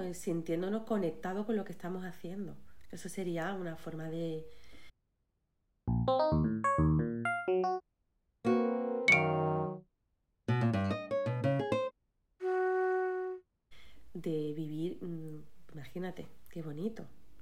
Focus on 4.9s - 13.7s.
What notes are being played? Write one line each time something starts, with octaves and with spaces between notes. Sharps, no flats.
A#1
C4
D#4
D#2
A2
C#5
D#2
A#2
F5
F#3
F#4
A#3 C4 F#4 A#4 B4
F#2 D#3 F#3 F5 C#7 D7
B2
A#2
G2
D#5
C#5
B2
C#3
G#4
C5
F#4